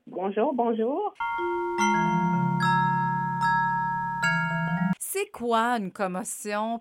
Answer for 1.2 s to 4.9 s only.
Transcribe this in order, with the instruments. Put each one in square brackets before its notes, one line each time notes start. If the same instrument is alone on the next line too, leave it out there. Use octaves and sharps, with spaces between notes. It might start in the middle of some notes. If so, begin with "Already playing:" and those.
Already playing: [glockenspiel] A#5 C#6 F6 C7 G7
[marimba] F4
[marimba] G#3 [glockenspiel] A#5 C#6 F6 C7 G7
[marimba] E3
F3
C#3
[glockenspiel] A#5 E6 G#6
A#5 E6 G#6
[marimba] E3 [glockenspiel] F6 G#6 C#7 F7
[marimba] E3
F3
G3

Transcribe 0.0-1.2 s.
Bonjour, bonjour.